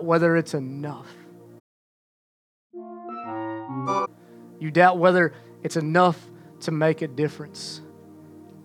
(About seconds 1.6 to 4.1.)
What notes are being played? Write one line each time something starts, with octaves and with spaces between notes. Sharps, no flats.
A3 F4
A#3 E6
A2 A#5
C3 C#4
G3 C#4 F#4 B4 D6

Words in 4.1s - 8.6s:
You doubt whether it's enough to make a difference.